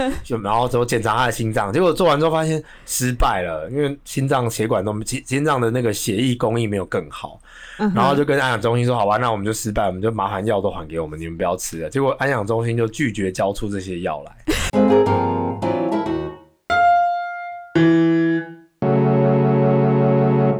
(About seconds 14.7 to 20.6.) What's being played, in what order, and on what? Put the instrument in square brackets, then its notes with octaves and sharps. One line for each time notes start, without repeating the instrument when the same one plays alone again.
[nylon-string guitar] G#3 C4 A4 B4 D5 F5
C4 G#4 A#4
G2 C3 F3 A#3 G#4 A#4
E3 F#3 C4 D4 E4 F4
E4 A#4 E5 A5
D#2 F#4
[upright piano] F5
E3
[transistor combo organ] C#3 F#3 A3